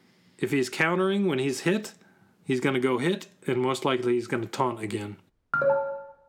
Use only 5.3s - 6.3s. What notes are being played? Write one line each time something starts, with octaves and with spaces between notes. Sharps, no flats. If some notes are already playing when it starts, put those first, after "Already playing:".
F6
C#5
A5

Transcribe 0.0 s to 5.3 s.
if he's countering when he's hit, he's going to go hit, and most likely he's going to taunt again.